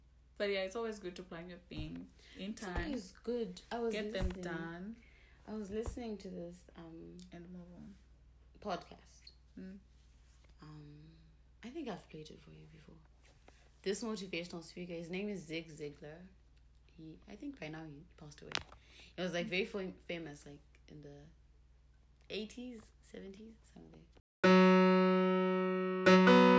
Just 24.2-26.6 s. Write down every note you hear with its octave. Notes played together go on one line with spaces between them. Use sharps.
F#3
F#3
B3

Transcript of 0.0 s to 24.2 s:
But yeah, it's always good to plan your thing in time, It's good. I was get them done, I was listening to this um and move on. podcast. Mm. Um, I think I've played it for you before. This motivational speaker, his name is Zig Ziglar. He, I think by now he passed away. He was like very fam- famous, like in the eighties, seventies, something.